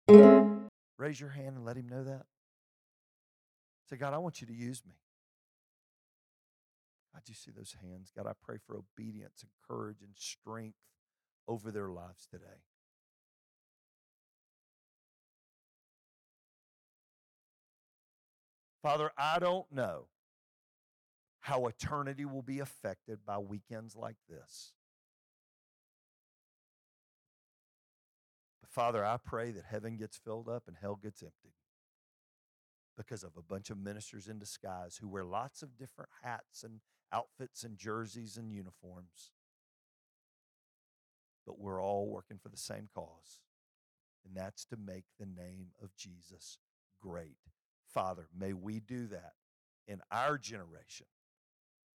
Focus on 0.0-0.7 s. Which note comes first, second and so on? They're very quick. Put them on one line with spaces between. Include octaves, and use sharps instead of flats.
G#3 A3 C#4 C4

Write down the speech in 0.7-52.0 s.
raise your hand and let him know that? Say, God, I want you to use me. God, you see those hands? God, I pray for obedience and courage and strength over their lives today. Father, I don't know how eternity will be affected by weekends like this. But Father, I pray that heaven gets filled up and hell gets emptied because of a bunch of ministers in disguise who wear lots of different hats and outfits and jerseys and uniforms. But we're all working for the same cause, and that's to make the name of Jesus great. Father, may we do that in our generation,